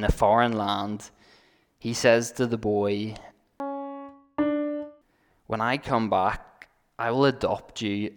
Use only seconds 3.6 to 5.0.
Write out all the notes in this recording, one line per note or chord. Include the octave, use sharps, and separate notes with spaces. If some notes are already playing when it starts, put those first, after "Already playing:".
Already playing: C#4
D4